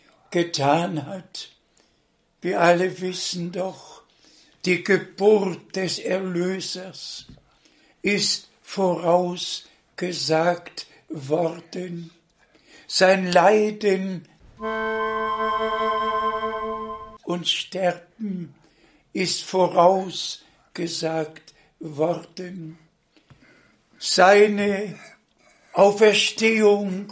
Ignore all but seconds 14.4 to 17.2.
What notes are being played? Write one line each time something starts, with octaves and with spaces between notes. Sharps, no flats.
A3 C6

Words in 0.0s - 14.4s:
getan hat. Wir alle wissen doch, die Geburt des Erlösers ist voraus gesagt worden. Sein Leiden